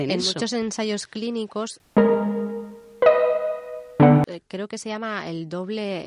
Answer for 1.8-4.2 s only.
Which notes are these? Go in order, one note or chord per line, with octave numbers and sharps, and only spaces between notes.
G#3 A#4
B4 D#5
D3 B3 F#5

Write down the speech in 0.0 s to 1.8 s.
en eso. muchos ensayos clínicos